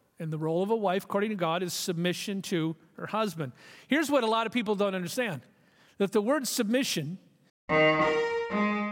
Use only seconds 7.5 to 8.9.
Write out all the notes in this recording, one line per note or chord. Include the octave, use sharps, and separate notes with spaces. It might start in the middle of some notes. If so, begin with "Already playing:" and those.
D#3
A#4
G#3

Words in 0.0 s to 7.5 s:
And the role of a wife, according to God, is submission to her husband. Here's what a lot of people don't understand that the word submission